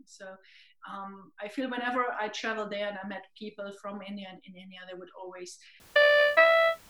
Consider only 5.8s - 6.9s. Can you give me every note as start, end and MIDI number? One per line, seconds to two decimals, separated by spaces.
5.96 6.30 74
6.37 6.70 76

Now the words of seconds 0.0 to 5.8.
So um, I feel whenever I travel there and I met people from India and in India, they would always